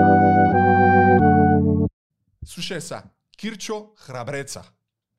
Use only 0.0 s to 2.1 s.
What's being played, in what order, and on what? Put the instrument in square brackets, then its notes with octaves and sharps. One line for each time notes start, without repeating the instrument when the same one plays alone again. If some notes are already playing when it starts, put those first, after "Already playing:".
Already playing: [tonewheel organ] G2 E3 G3 B3 D4 [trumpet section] F#5
[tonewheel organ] G2 F#3 B3 F#4 [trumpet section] G5
[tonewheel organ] F#2 D3 A3 [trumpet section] F#5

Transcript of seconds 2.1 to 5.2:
слушай са. Кирчо Храбреца